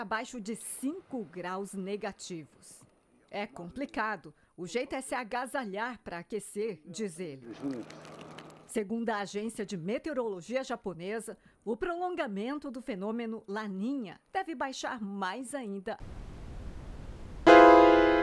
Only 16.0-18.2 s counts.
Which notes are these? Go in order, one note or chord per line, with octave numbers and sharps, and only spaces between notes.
E4 F4 G#4 B4 C5 F5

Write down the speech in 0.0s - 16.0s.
abaixo de 5 graus negativos. É complicado. O jeito é se agasalhar para aquecer, diz ele. Segundo a agência de meteorologia japonesa, o prolongamento do fenômeno Laninha deve baixar mais ainda